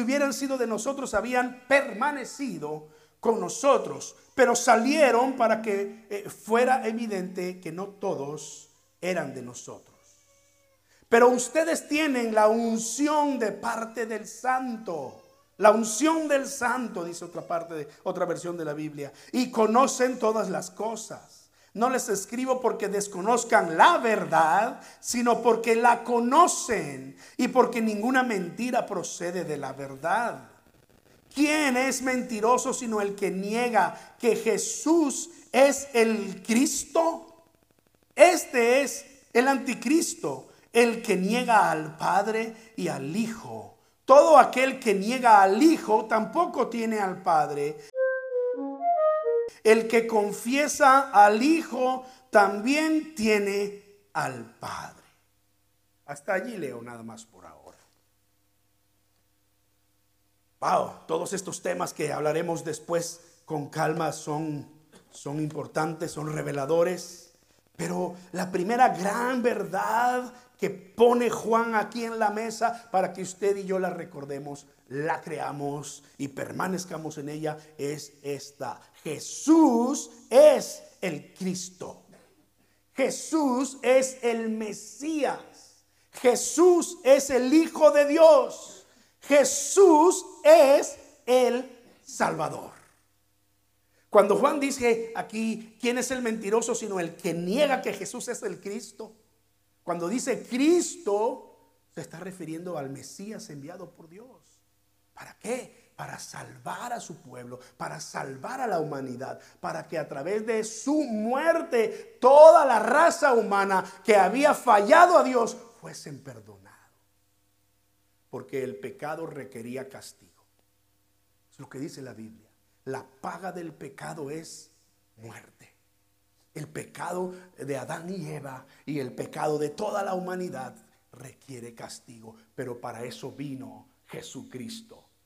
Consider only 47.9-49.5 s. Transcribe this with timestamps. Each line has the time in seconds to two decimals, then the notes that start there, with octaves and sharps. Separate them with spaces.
47.94 C5
48.29 B4
48.55 C#4
48.79 F5
48.95 D#5
49.23 A#4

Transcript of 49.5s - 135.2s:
El que confiesa al Hijo también tiene al Padre. Hasta allí leo nada más por ahora. Wow, todos estos temas que hablaremos después con calma son, son importantes, son reveladores. Pero la primera gran verdad que pone Juan aquí en la mesa para que usted y yo la recordemos, la creamos y permanezcamos en ella es esta. Jesús es el Cristo. Jesús es el Mesías. Jesús es el Hijo de Dios. Jesús es el Salvador. Cuando Juan dice aquí, ¿quién es el mentiroso sino el que niega que Jesús es el Cristo? Cuando dice Cristo, se está refiriendo al Mesías enviado por Dios. ¿Para qué? Para salvar a su pueblo, para salvar a la humanidad, para que a través de su muerte toda la raza humana que había fallado a Dios fuesen perdonados. Porque el pecado requería castigo. Es lo que dice la Biblia. La paga del pecado es muerte. El pecado de Adán y Eva y el pecado de toda la humanidad requiere castigo. Pero para eso vino Jesucristo